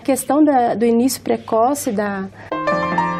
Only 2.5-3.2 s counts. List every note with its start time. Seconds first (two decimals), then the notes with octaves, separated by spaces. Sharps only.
2.51 D#3 C5
2.67 F2 D5
2.83 C6
2.92 F2
2.98 A#5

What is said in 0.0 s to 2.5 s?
A questão da, do início precoce da,